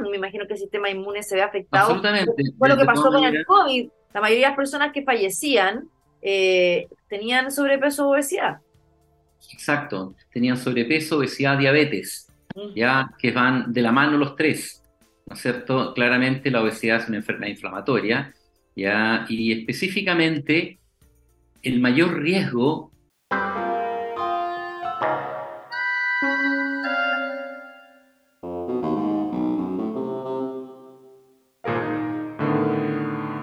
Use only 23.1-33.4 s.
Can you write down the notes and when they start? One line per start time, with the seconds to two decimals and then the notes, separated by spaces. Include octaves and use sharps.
23.31 F2 G3 C4 B4 C5 D6
23.56 G#3 A#3 F4
24.16 F4 G5 C6 D#6
24.83 F#5 E6
25.01 C#2 G#2 C#3
25.72 B5 F#6 G6
26.22 C#4
26.84 C4 C#5 D5 F5
28.43 F2
28.67 B2
28.82 D#2
28.96 G#2
29.32 B1
29.57 F#2
29.78 A2
29.96 C3
30.24 C3
31.64 G#1 A#2 G#4 A#4 F5
31.82 D#4
32.39 A2 D3 D#3 B3